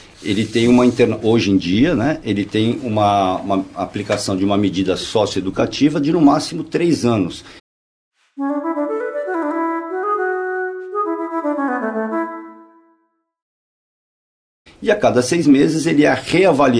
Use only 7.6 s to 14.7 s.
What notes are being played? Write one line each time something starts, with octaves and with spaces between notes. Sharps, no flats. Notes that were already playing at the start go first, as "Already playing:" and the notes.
C#4
D4
E4
D4
A4
B4
D5
F#4
E4
D4
E4
F#4
G#4
F#4
G#4
E4
E4
E4
D4
C#4
B3
A3
A3
E4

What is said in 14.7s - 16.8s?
E a cada seis meses ele é, reavali...